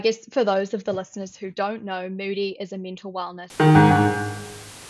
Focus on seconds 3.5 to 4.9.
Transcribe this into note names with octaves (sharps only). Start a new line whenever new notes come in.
D#3
G#2
G#2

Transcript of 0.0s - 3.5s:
guess for those of the listeners who don't know, Moodi is a mental wellness